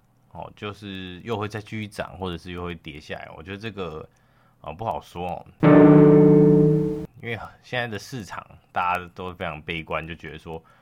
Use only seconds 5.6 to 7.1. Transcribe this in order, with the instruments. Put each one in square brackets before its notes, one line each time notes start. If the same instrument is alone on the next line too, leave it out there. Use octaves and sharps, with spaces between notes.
[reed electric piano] D#3 F#3 D4 D#4 A4